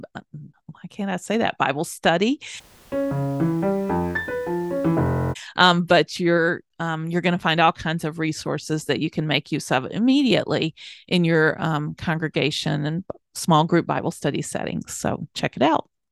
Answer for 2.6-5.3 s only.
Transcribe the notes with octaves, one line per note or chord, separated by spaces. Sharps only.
C#4
C#3
E3
G3
F2
A6
B4
F3
C#4
E3
F1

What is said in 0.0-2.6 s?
Why can't I say that? Bible study.